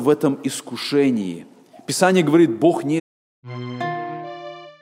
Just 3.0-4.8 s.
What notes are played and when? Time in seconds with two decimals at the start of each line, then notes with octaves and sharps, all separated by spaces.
3.43 B2 C6
3.80 D#3 F4
4.21 D5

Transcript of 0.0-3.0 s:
в этом искушении. Писание говорит, Бог не